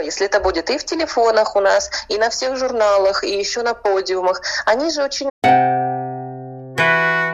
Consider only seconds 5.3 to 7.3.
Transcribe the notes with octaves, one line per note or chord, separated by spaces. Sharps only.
C3 F#5 G5
E3 F#4 B4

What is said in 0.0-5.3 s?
Если это будет и в телефонах у нас, и на всех журналах, и еще на подиумах. Они же очень...